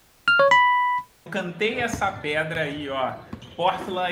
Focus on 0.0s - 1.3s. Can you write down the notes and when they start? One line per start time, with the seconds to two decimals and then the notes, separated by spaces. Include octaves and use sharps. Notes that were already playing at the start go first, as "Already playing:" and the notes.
0.28 F6
0.39 C#5
0.51 B5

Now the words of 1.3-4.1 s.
cantei essa pedra aí, ó. Portland